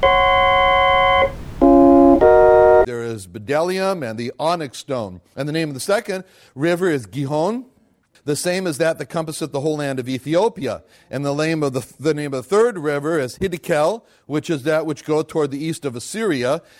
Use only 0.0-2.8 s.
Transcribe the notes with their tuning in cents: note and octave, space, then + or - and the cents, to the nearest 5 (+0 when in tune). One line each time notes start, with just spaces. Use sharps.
C#5 -20 F#5 +0 C6 -30
C#4 +0 F4 -20
F#4 +0 A#4 +5 D#5 -5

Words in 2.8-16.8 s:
There is bdellium and the onyx stone. And the name of the second river is Gihon the same as that that compasseth the whole land of Ethiopia. And the name of the, the name of the third river is Hiddekel, which is that which goeth toward the east of Assyria.